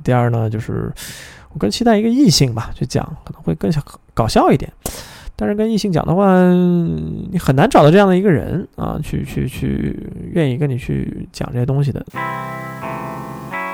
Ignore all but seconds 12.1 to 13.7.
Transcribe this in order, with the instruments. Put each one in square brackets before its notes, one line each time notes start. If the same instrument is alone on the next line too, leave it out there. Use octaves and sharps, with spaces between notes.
[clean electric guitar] C2 C3 E3 C4 E4
C#2 C3 E3 A3
F#3 C#4 E4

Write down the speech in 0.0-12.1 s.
第二呢，就是我更期待一个异性吧去讲，可能会更搞笑一点。但是跟异性讲的话，你很难找到这样的一个人啊，去去去愿意跟你去讲这些东西的。